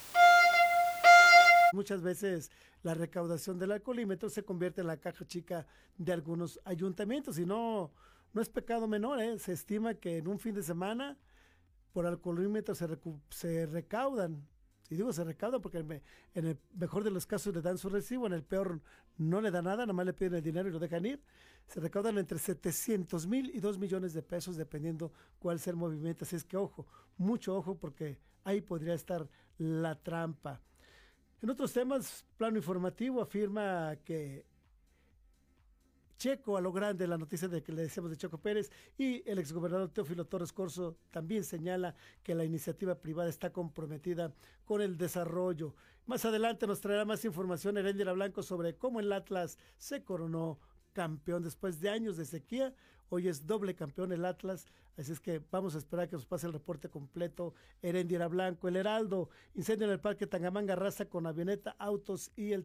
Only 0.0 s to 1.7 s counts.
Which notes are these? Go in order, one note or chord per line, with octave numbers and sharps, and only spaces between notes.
F5
F5